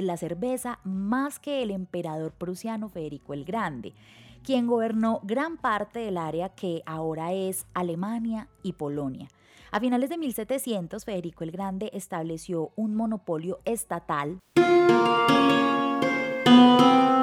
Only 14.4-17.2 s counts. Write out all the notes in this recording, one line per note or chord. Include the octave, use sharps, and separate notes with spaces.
F4
A#3
F5
C#4
C#5
C5
B3
C4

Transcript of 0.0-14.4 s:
la cerveza más que el emperador prusiano Federico el Grande, quien gobernó gran parte del área que ahora es Alemania y Polonia. A finales de 1700, Federico el Grande estableció un monopolio estatal